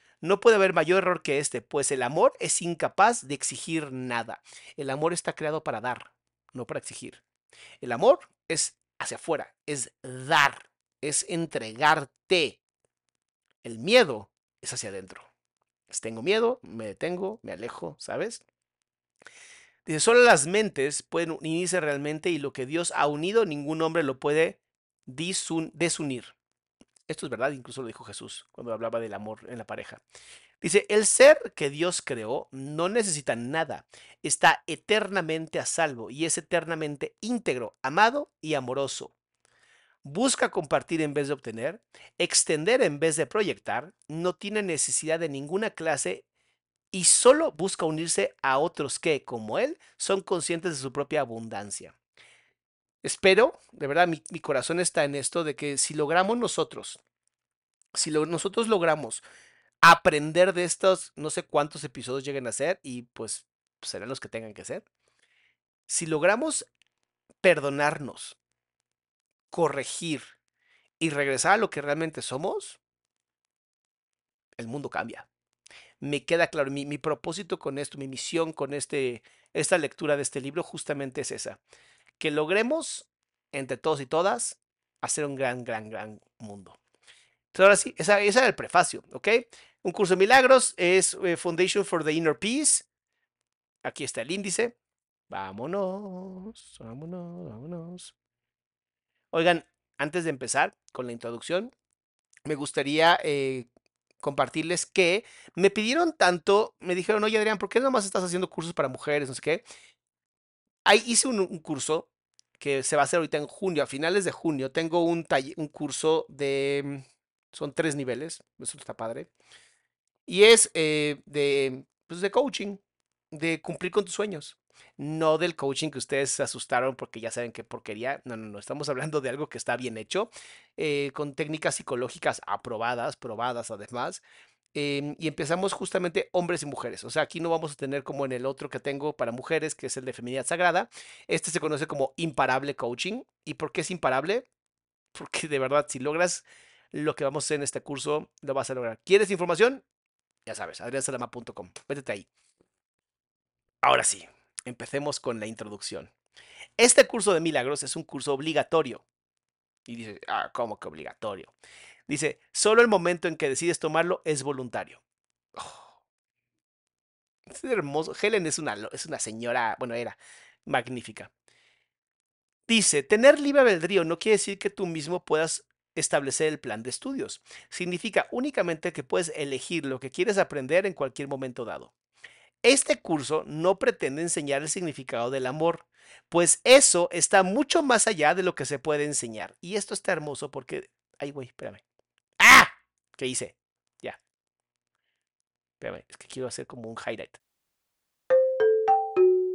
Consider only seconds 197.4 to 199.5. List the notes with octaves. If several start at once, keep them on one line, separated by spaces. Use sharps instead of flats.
C5
A4
G5
F#4